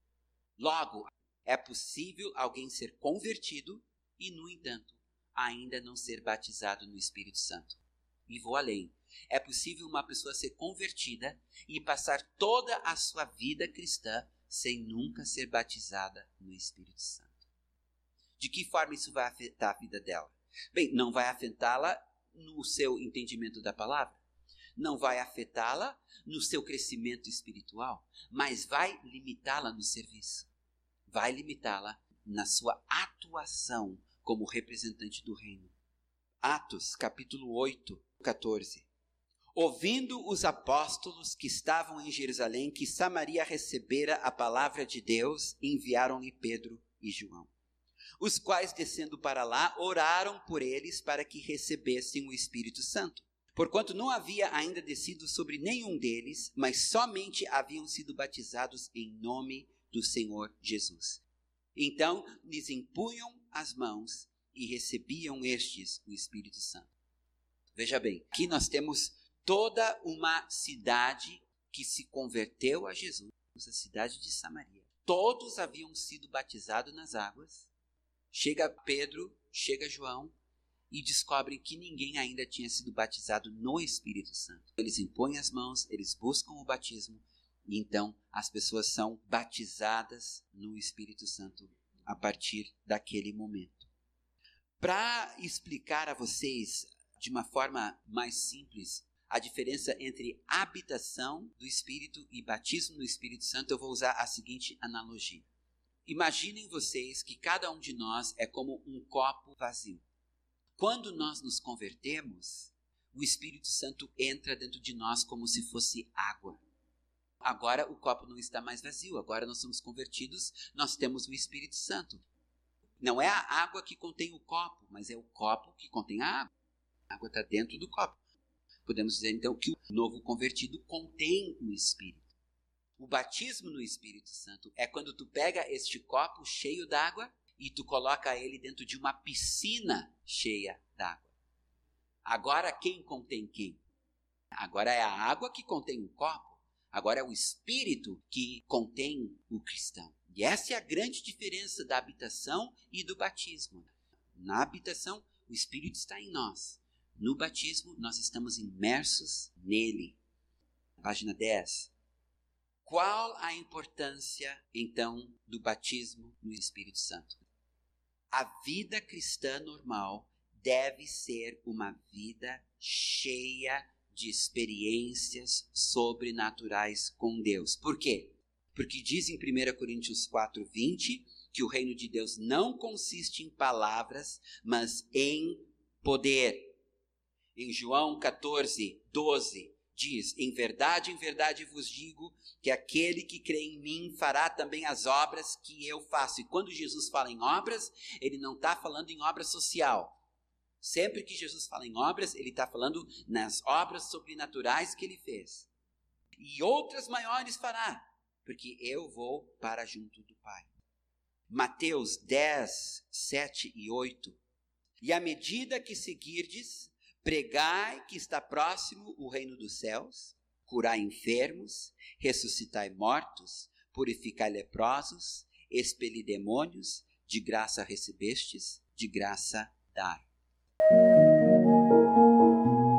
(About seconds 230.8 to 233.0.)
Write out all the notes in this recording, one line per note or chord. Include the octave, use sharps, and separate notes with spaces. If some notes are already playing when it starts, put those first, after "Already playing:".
Already playing: D#5
F#3 A#3
D#3
F#3 A#3
A#3 G#5
E4 A#4
A#3
E4 A#4
B2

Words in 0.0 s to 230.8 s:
Logo, é possível alguém ser convertido e, no entanto, ainda não ser batizado no Espírito Santo. E vou além. É possível uma pessoa ser convertida e passar toda a sua vida cristã sem nunca ser batizada no Espírito Santo. De que forma isso vai afetar a vida dela? Bem, não vai afetá-la no seu entendimento da palavra, não vai afetá-la no seu crescimento espiritual, mas vai limitá-la no serviço vai limitá-la na sua atuação como representante do reino. Atos, capítulo 8, 14. Ouvindo os apóstolos que estavam em Jerusalém que Samaria recebera a palavra de Deus, enviaram-lhe Pedro e João, os quais, descendo para lá, oraram por eles para que recebessem o Espírito Santo. Porquanto não havia ainda descido sobre nenhum deles, mas somente haviam sido batizados em nome do Senhor Jesus. Então lhes impunham as mãos e recebiam estes o Espírito Santo. Veja bem, aqui nós temos toda uma cidade que se converteu a Jesus, a cidade de Samaria. Todos haviam sido batizados nas águas. Chega Pedro, chega João e descobrem que ninguém ainda tinha sido batizado no Espírito Santo. Eles impõem as mãos, eles buscam o batismo e então as pessoas são batizadas no Espírito Santo a partir daquele momento. Para explicar a vocês de uma forma mais simples a diferença entre habitação do Espírito e batismo no Espírito Santo, eu vou usar a seguinte analogia. Imaginem vocês que cada um de nós é como um copo vazio. Quando nós nos convertemos, o Espírito Santo entra dentro de nós como se fosse água. Agora o copo não está mais vazio, agora nós somos convertidos, nós temos o Espírito Santo. Não é a água que contém o copo, mas é o copo que contém a água. A água está dentro do copo. Podemos dizer então que o novo convertido contém o Espírito. O batismo no Espírito Santo é quando tu pega este copo cheio d'água e tu coloca ele dentro de uma piscina cheia d'água. Agora quem contém quem? Agora é a água que contém o copo. Agora é o Espírito que contém o cristão. E essa é a grande diferença da habitação e do batismo. Na habitação, o Espírito está em nós. No batismo, nós estamos imersos nele. Página 10. Qual a importância, então, do batismo no Espírito Santo? A vida cristã normal deve ser uma vida cheia de experiências sobrenaturais com Deus. Por quê? Porque diz em 1 Coríntios 4, 20 que o reino de Deus não consiste em palavras, mas em poder. Em João 14, 12, diz: Em verdade, em verdade vos digo que aquele que crê em mim fará também as obras que eu faço. E quando Jesus fala em obras, ele não está falando em obra social. Sempre que Jesus fala em obras, ele está falando nas obras sobrenaturais que ele fez. E outras maiores fará, porque eu vou para junto do Pai. Mateus 10, 7 e 8. E à medida que seguirdes, Pregai que está próximo o reino dos céus, curai enfermos, ressuscitai mortos, purificai leprosos, expeli demônios, de graça recebestes, de graça dai.